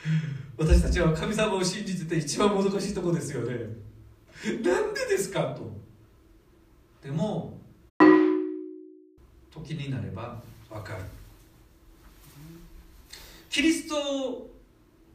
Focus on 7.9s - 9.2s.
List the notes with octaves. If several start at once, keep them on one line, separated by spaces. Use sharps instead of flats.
D#4 F#4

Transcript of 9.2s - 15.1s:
時になれば分かる。キリスト